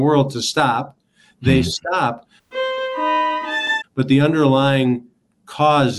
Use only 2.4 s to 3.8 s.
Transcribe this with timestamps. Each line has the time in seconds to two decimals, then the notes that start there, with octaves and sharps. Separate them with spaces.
2.52 C5
2.94 D#4 B5
3.47 A5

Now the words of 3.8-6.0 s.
but the underlying cause